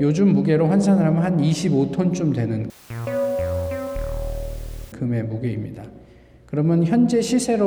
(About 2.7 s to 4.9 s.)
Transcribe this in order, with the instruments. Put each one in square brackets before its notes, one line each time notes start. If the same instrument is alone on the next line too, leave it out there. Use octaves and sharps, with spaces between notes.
[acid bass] A#2
[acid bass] B3 [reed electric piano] C#5
[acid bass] F2
C4
D#1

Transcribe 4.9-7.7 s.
금의 무게입니다. 그러면 현재 시세로